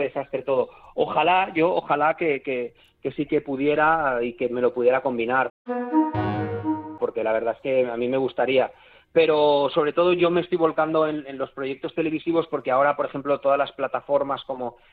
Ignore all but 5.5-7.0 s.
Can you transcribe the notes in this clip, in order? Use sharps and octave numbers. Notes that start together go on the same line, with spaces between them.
B3
D#4
G#2 F#4
A#4
D#4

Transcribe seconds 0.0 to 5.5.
desastre todo. Ojalá, yo, ojalá que, que, que sí que pudiera y que me lo pudiera combinar,